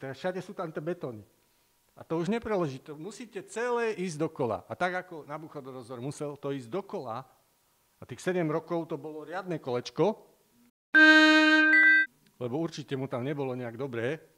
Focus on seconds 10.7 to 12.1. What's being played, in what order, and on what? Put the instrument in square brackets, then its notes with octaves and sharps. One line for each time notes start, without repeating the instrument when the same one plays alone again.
[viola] D#4 [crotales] G6
[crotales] B6
G6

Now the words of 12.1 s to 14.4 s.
lebo určite mu tam nebolo nejak dobré,